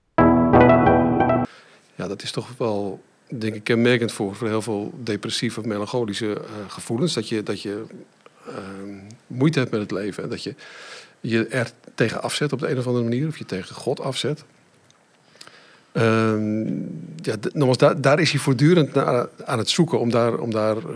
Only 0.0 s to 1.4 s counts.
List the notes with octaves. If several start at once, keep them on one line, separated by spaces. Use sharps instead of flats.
E2 B2 E4
E2 B2 G4
B4
E5
E2 B2 G5
B2 G5
E5